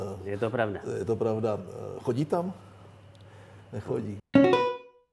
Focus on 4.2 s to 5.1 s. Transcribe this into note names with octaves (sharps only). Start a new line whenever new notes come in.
C#4
F#4
B4